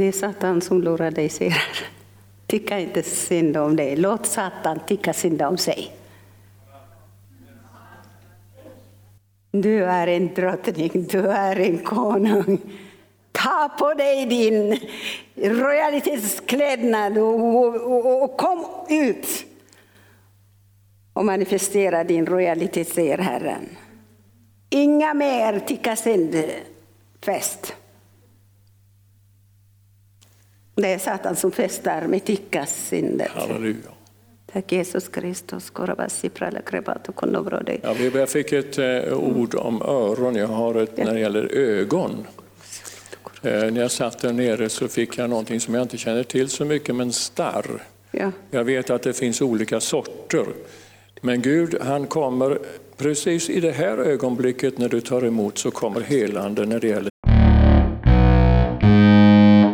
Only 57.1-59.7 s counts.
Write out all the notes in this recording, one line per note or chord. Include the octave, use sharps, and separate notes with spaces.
D1
B1
G#2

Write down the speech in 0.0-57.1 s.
är Satan som lurar dig, säger. Tycka inte synd om dig. Låt Satan tycka synd om sig. Du är en drottning, du är en konung. Ta på dig din royalitetsklädnad och, och, och, och kom ut och manifestera din royalitet, säger Herren. Inga mer tycka fest. Det är Satan som festar med tyckasyndet. Halleluja. Tack Jesus Kristus. Ja, jag fick ett eh, ord om öron, jag har ett när det gäller ögon. Eh, när jag satt där nere så fick jag någonting som jag inte känner till så mycket, men starr. Ja. Jag vet att det finns olika sorter. Men Gud han kommer precis i det här ögonblicket när du tar emot så kommer helande när det gäller